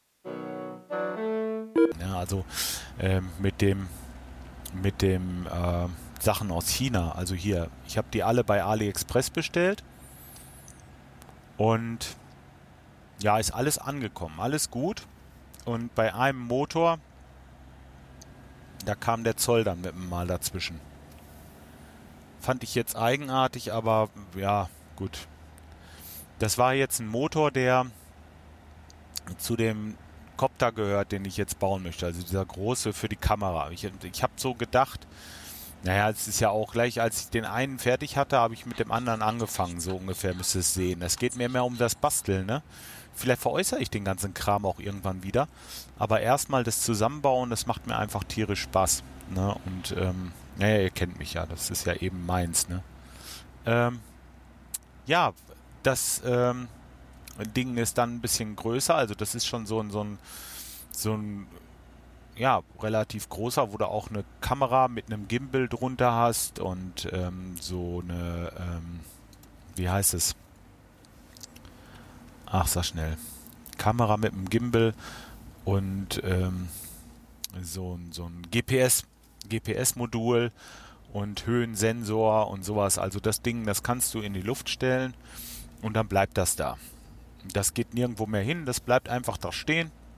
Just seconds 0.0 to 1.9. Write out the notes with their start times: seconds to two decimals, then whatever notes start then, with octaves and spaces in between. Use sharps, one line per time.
0.24 B2 D#3 F#3
0.90 E3 F#3 D4
1.15 A3
1.76 E4 A#4